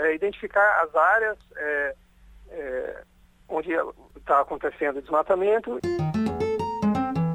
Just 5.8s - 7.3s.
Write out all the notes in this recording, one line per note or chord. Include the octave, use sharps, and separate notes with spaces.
F4
D#3
A3
E2
A4
A#5
G#3
C4
E3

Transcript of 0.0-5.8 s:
é identificar as áreas é, é, onde está acontecendo o desmatamento